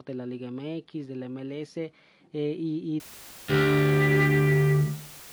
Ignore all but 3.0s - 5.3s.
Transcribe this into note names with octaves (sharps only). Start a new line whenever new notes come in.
D2 G4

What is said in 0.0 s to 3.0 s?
de la Liga MX, de la MLS, eh, y,